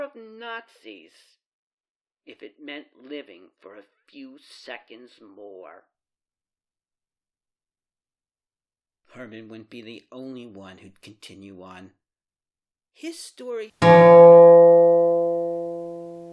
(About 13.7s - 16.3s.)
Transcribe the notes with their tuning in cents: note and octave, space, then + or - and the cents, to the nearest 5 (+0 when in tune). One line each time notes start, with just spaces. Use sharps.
F3 -45 C#5 +0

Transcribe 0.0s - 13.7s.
of Nazis if it meant living for a few seconds more. Herman wouldn't be the only one who'd continue on. His story